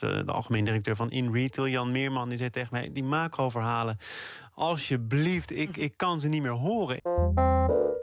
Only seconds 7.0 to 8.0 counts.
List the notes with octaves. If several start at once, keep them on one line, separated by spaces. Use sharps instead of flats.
F3
E2 G3
C4
D2 A#4 B4 D5